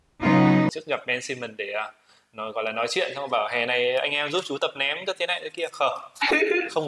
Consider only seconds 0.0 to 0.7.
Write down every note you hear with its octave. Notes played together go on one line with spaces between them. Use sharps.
C#3 F#3 B3 D#4 F4